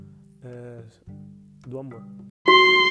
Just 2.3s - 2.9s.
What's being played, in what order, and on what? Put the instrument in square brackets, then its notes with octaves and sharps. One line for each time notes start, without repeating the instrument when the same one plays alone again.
[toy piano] F#4 [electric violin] C6